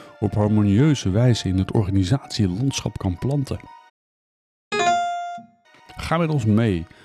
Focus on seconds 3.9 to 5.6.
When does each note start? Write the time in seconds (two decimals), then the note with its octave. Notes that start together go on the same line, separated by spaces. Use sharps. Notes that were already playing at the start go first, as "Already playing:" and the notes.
4.72 G#4
4.79 F4
4.87 F5